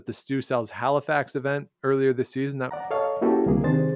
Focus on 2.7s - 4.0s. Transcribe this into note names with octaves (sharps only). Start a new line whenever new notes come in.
D5 F#5 A#5
A4 C#5 D#5 F5
A#3 C#4 E4 F#4 G4 A4
C2 D3 A#3 G#4
C3 D#3 D4 G#4 C5 A6